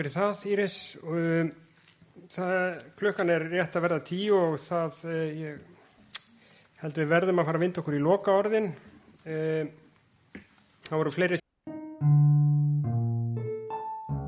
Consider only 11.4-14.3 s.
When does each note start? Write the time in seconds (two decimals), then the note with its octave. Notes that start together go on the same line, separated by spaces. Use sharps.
11.67 D#4
12.01 D3
12.84 A#2
13.37 A4
13.70 A5
14.09 C#2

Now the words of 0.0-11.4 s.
fyrir það, Íris. Um, það, klukkan er rétt að verða tíu og það, uh, ég held við verðum að fara að vinda okkur í loka orðin. Um, það voru fleiri